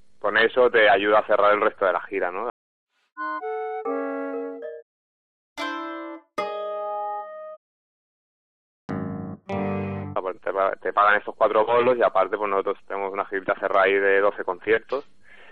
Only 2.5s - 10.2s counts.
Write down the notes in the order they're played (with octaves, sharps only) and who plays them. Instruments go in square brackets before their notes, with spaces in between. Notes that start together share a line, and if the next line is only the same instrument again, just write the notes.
[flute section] D#4 C6 F#6
A4 F#5
[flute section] C#4 E5 [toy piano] G#4 A#4 G5
[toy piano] A#4
D5 D#5
[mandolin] D4 E4 C5
[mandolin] G#4 [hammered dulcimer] D#5
[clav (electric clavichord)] G#1 F#2
[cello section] G2 D3 [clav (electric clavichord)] G3 A#3